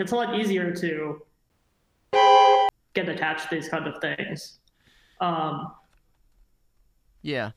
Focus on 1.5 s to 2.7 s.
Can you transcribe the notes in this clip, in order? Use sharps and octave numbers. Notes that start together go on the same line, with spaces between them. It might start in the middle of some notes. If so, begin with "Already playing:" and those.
G#4 C5 G5 B5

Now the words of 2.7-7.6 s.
get attached to these kind of things. Um, Yeah.